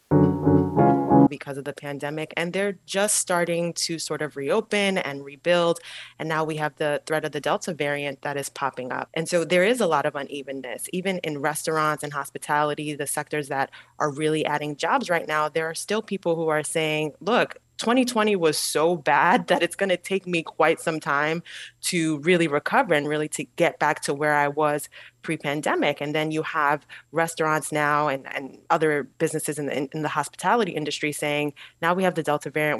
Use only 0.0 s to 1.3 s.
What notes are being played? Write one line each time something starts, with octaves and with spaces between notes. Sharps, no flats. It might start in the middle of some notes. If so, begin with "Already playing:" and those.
F#2 D3 F#3
F#2 D3 F#3
C#3 E3 G#3 C#4 F4
C#3 E3 G#3 C#4 F4